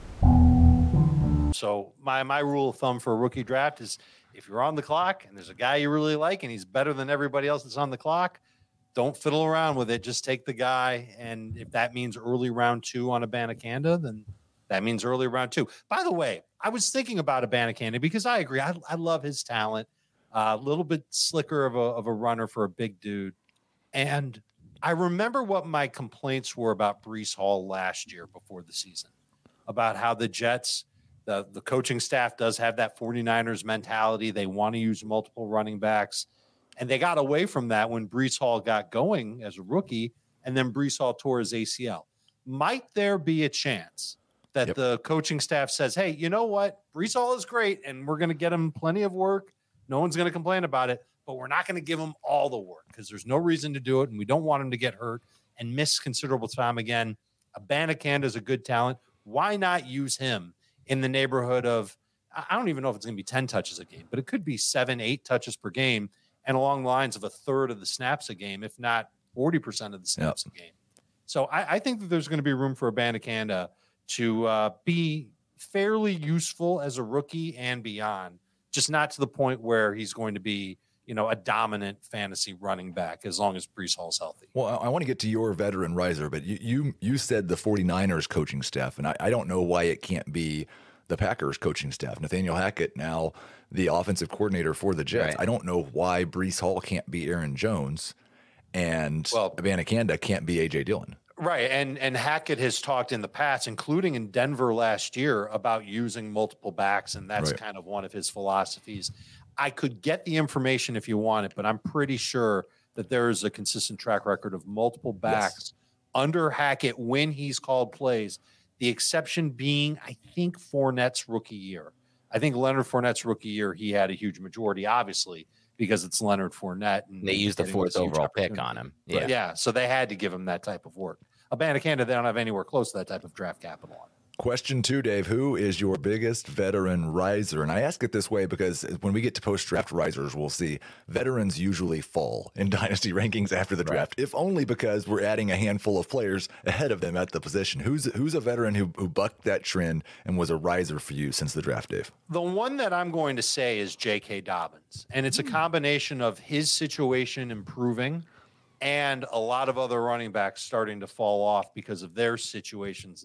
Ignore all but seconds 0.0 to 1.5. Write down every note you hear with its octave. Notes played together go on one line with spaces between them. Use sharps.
D#1 E2 B2 B3
D3 E3
D2 D3